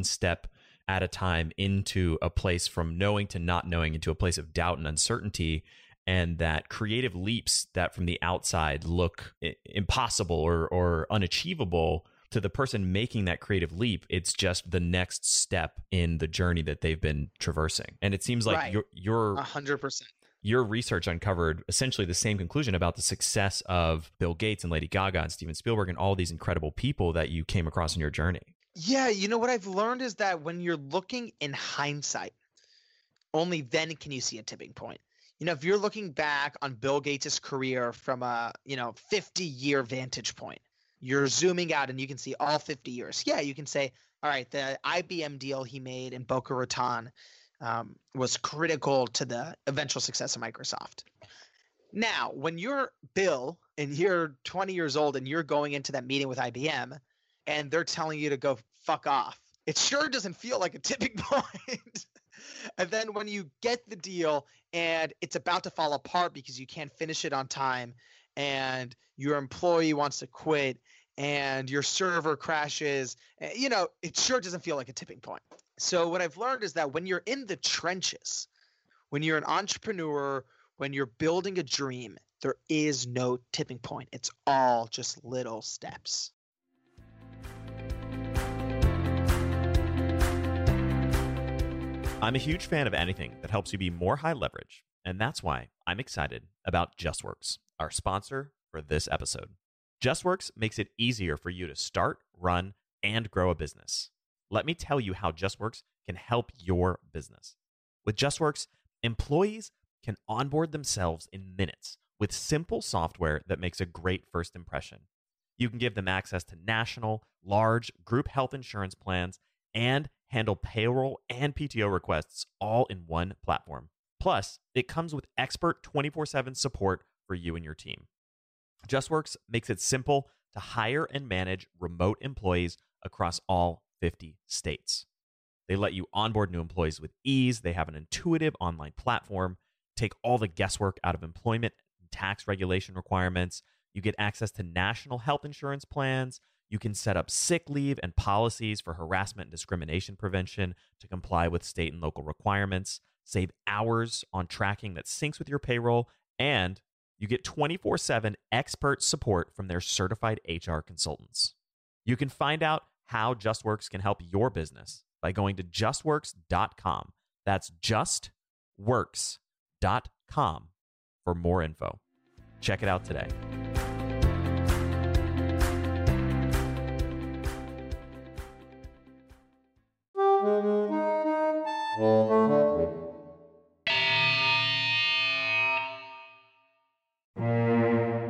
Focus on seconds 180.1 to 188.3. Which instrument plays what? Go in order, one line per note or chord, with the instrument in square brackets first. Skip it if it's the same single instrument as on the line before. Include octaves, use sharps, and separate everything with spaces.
[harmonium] G4
G#3
G#3
D#4
D#4
A5
A2
A3
D3
E2
[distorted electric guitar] E5 A#5
[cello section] A#2